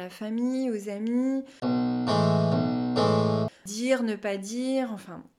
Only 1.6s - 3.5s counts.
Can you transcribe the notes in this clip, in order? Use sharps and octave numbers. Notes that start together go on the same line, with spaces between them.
B1
A2 E3 G#3
B1
A2 E3 G#3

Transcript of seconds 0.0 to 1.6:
la famille, aux amis,